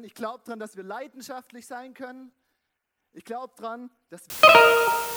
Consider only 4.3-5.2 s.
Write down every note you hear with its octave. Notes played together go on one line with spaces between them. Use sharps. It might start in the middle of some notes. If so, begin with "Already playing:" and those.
D#5
E5
A#4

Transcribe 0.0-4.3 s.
Ich glaube dran, dass wir leidenschaftlich sein können. Ich glaube dran, dass